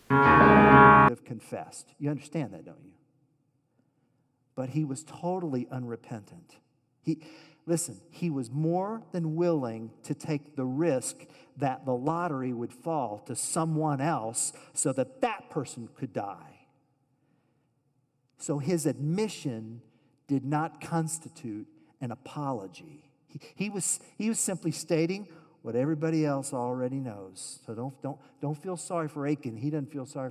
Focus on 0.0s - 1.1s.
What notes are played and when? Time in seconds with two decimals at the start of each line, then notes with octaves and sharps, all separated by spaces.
0.10 C#3
0.25 D#2
0.41 G#3
0.56 G#3
0.71 C#3